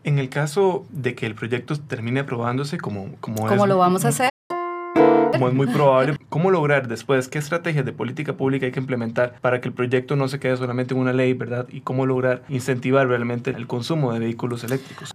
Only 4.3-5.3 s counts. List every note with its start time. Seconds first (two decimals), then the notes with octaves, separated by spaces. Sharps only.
4.50 F4
4.96 D3 A#3 E4 A#4 B4 F#5